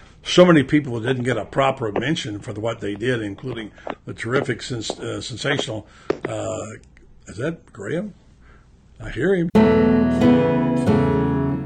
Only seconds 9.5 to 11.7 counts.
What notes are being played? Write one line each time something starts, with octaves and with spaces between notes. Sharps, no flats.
E2 B2 F#3 A3
D2 C#3 E3 B3
E2 C#3 F#3 A3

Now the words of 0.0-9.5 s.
so many people didn't get a proper mention for what they did, including the terrific, sens- uh, sensational. Uh, is that Graham? I hear him.